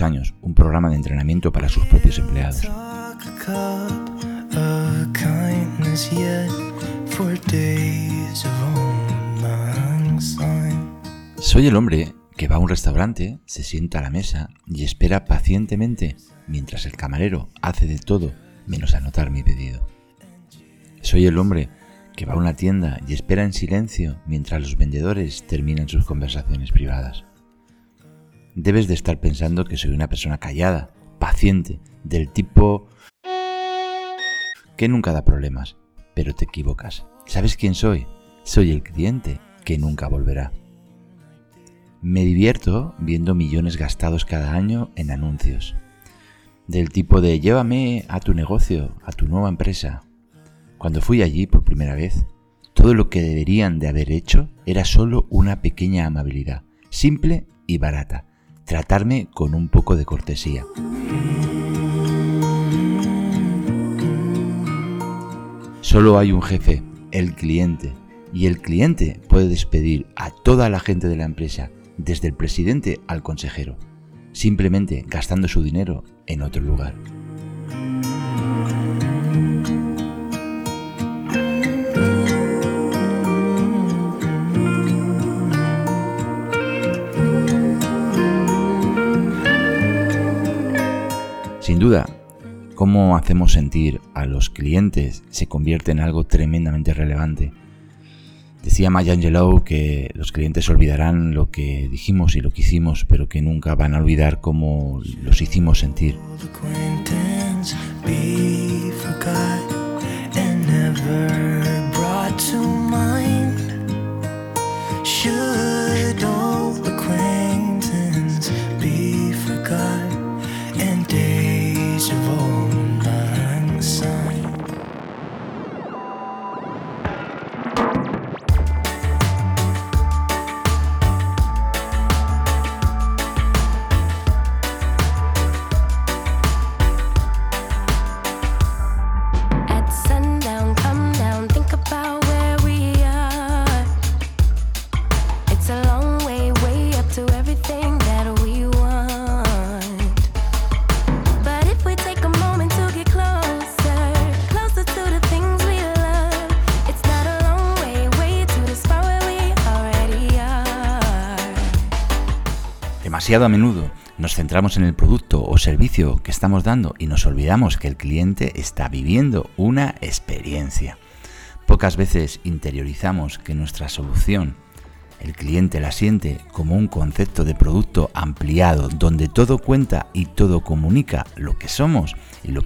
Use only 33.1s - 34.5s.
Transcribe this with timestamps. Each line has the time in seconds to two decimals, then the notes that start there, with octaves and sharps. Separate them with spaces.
33.26 F#4
34.19 A#6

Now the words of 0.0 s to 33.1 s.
años un programa de entrenamiento para sus propios empleados. Soy el hombre que va a un restaurante, se sienta a la mesa y espera pacientemente mientras el camarero hace de todo menos anotar mi pedido. Soy el hombre que va a una tienda y espera en silencio mientras los vendedores terminan sus conversaciones privadas. Debes de estar pensando que soy una persona callada, paciente, del tipo